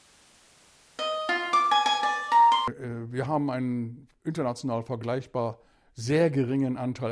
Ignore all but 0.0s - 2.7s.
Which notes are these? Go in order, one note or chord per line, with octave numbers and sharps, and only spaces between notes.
D#5
F4
D6
G#5
G#5
D5
A#5
C6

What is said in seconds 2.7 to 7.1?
äh, wir haben einen international vergleichbar sehr geringen Anteil